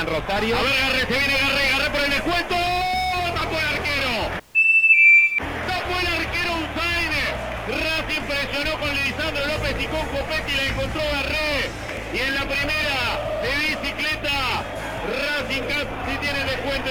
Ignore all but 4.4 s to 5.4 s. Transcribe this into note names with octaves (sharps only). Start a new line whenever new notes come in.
E7
D7